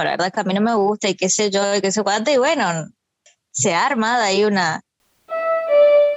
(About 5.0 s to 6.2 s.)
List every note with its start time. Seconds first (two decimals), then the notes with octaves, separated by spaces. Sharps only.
5.31 E5
5.69 D5